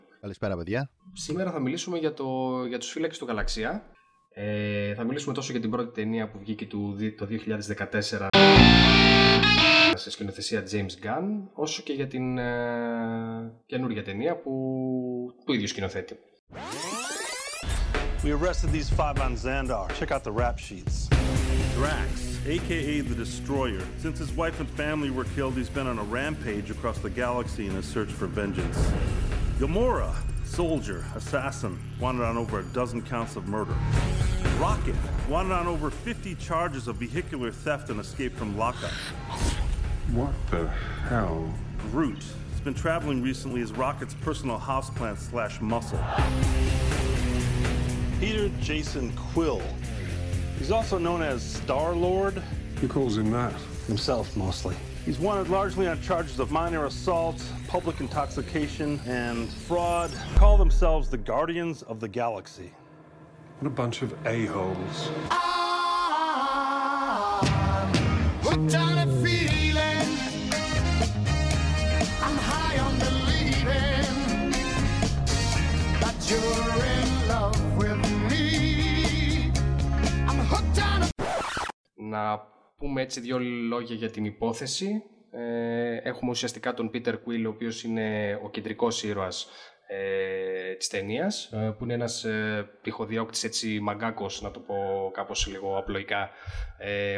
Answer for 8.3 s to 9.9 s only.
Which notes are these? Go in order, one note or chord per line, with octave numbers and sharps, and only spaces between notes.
D#3 G3 B3
A#1 C3 A5
A3 G4
G#4
D#4 E4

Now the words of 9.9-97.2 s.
σε σκηνοθεσία James Gunn, όσο και για την ε, καινούργια ταινία που, του ίδιου σκηνοθέτη. We arrested these five on Xandar. Check out the rap sheets. Drax, aka the Destroyer. Since his wife and family were killed, he's been on a rampage across the galaxy in his search for vengeance. Gamora, soldier, assassin, wanted on over a dozen counts of murder. Rocket, wanted on over 50 charges of vehicular theft and escape from lockup. What the hell? Groot has been traveling recently as Rocket's personal houseplant slash muscle. Peter Jason Quill. He's also known as Star Lord. Who calls him that? Himself, mostly. He's wanted largely on charges of minor assault, public intoxication, and fraud. Call themselves the Guardians of the Galaxy. What a bunch of a-holes. Ah, Hooked Να πούμε έτσι δύο λόγια για την υπόθεση. Ε, έχουμε ουσιαστικά τον Peter Quill, ο οποίος είναι ο κεντρικός ήρωας ε, της ταινίας, ε, που είναι ένας ε, πηχοδιώκτης έτσι μαγκάκος, να το πω κάπως λίγο απλοϊκά, ε,